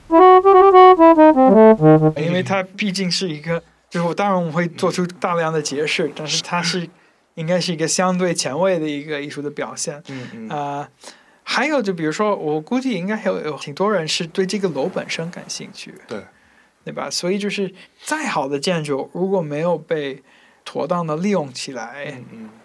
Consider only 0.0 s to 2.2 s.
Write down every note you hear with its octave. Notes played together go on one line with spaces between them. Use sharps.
E4
F#4
G4
F#4
G4
F#4
E4
D#4
C4
G3
A3
D#3
D#3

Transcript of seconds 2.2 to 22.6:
嗯。因为它毕竟是一个，就是我当然我们会做出大量的解释，但是它是应该是一个相对前卫的一个艺术的表现。嗯嗯。啊、还有就比如说，我估计应该还有有挺多人是对这个楼本身感兴趣，对。对吧？所以就是再好的建筑，如果没有被妥当的利用起来，嗯嗯。